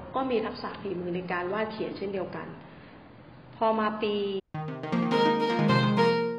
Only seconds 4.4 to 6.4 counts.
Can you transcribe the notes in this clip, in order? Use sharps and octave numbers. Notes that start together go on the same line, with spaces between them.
D#3
C3
D#3
F3 A#3
D#3
G#3 C4 A#4
A#3 D#4
A#4
F3 A#3
D#3 G#3
C3 F3 C5
D#3 G#3
F3 A#3 A#4